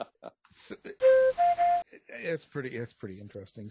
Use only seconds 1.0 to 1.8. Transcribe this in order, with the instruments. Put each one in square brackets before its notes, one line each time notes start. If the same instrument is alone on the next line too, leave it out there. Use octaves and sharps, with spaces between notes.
[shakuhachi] C5
F5
F5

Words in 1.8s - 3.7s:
it's pretty. It's pretty interesting.